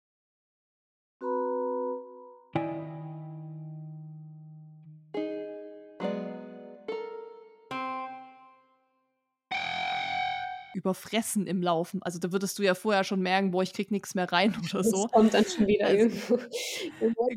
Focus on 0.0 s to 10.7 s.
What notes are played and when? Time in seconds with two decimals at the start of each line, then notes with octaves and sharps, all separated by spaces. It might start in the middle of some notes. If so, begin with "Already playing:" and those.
1.21 C4 F#4 B4 A#5 B5
2.55 D#3 E4 D5 D#5 G5 G#5
5.14 D#4 G#4
6.00 F#3 G#3 B3 D5
6.88 A4 A#4
7.71 C4
9.52 F#5 G5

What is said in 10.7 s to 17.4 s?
überfressen im Laufen. Also da würdest du ja vorher schon merken, boah, ich krieg nichts mehr rein oder so. Das kommt dann schon wieder also, irgendwo.